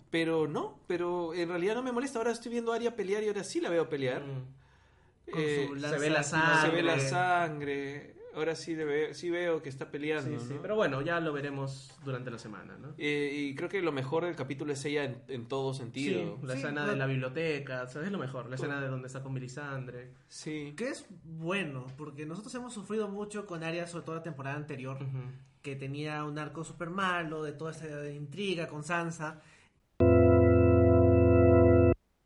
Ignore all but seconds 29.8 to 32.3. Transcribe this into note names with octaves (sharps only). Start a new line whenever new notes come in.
F2 A2 C4 F4 B4 E5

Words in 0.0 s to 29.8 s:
Pero no, pero en realidad no me molesta. Ahora estoy viendo a Aria pelear y ahora sí la veo pelear. Mm. Eh, se ve la sangre. ve la sangre. Ahora sí, le sí veo que está peleando. Sí, sí, ¿no? pero bueno, ya lo veremos durante la semana, ¿no? Eh, y creo que lo mejor del capítulo es ella en, en todo sentido. Sí, la Sí, escena no- de la biblioteca, ¿sabes? Es lo mejor, la escena de donde está con Melisandre. Sí. Que es bueno, porque nosotros hemos sufrido mucho con Arya, sobre todo la temporada anterior, que tenía un arco súper malo, de toda esta intriga con Sansa,